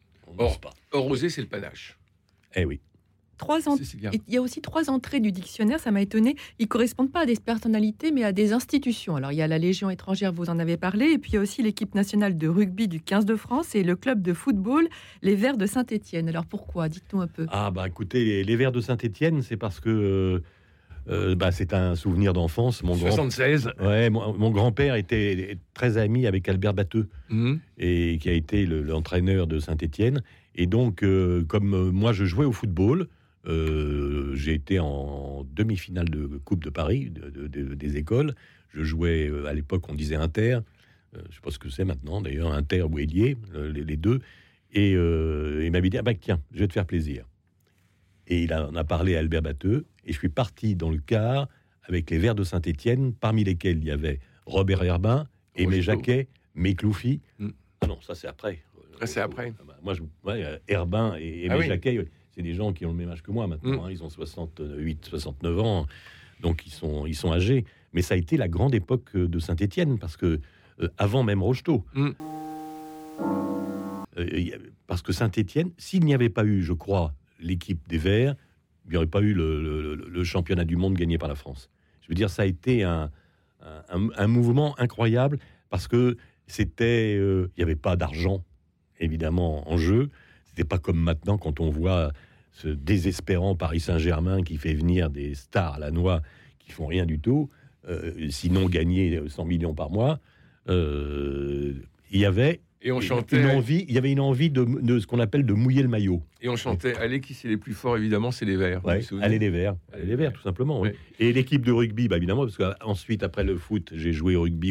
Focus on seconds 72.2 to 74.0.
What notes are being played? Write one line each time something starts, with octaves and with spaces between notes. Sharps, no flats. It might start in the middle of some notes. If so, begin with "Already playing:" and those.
Already playing: D#3
G2 E3 G#3 C#4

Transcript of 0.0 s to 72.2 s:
On n'ose Or, pas. or rosé, c'est le panache. Eh oui. Trois Il y a aussi trois entrées du dictionnaire, ça m'a étonné. Ils correspondent pas à des personnalités, mais à des institutions. Alors, il y a la Légion étrangère, vous en avez parlé, et puis il y a aussi l'équipe nationale de rugby du 15 de France et le club de football, les Verts de Saint-Étienne. Alors, pourquoi? Dites-nous un peu. Ah bah écoutez, les, les vers de Saint-Étienne, c'est parce que euh, bah, c'est un souvenir d'enfance. Mon grand, 76. ouais, mon, mon grand-père était très ami avec Albert Batteux. Mhm. et qui a été le- l'entraîneur de Saint-Étienne. Et donc, euh, comme euh, moi, je jouais au football, euh, j'ai été en demi-finale de Coupe de Paris, de- de- de- des écoles. Je jouais, à l'époque, on disait Inter. Je ne sais pas ce que c'est maintenant, d'ailleurs, Inter ou Ailier, les, les deux. Et il m'avait dit, ah ben tiens, je vais te faire plaisir. Et il en a parlé à Albert Batteux. Et je suis parti dans le car avec les Verts de Saint-Étienne, parmi lesquels il y avait Robert Herbin, Aimé. Jacquet, Mécloufi. Mm. Ah non, ça c'est après. Ah, c'est après. Ah bah, moi, je, ouais, Herbin et Aimé Ah oui. Jacquet, c'est des gens qui ont le même âge que moi maintenant. Mm. hein. ils ont 68, 69 ans, donc ils sont, ils sont âgés. Mais ça a été la grande époque euh, de Saint-Étienne, parce que euh, avant même Rocheteau, Mm.